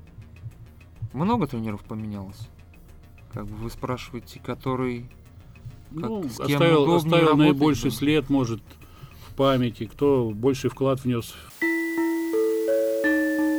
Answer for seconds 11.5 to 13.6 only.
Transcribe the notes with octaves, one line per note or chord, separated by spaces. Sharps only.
E4 B6
E4
A4
C#5
D#4 A6
D#4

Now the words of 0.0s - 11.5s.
Много тренеров поменялось. Как бы вы спрашиваете, который Ну, с кем оставил, оставил работать, наибольший да. след, может, памяти, кто больший вклад внес